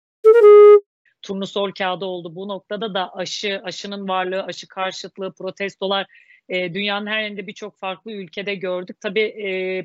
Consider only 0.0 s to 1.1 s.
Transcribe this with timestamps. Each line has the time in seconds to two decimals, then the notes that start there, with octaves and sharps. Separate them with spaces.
0.25 A4
0.33 A#4
0.42 G#4